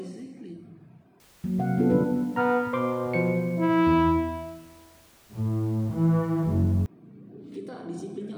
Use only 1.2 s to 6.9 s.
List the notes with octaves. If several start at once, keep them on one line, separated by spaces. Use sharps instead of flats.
F#3 A#3
C3 F#3 F5 F#5
B3 C#4 D4 F4 A4
D3 G3 D4 B4
B3 A#5 F6
B2 C5 C6 D6
F3 C5 C#7
E4
E2
A2
E3
F#1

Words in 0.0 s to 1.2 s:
disiplin.